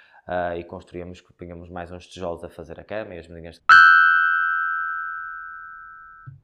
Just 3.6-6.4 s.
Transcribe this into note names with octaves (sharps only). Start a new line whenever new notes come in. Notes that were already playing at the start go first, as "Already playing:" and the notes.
E6 F#6 G6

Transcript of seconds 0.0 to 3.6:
Uh, e construíamos, punhamos mais uns tijolos a fazer a cama e as mesinhas de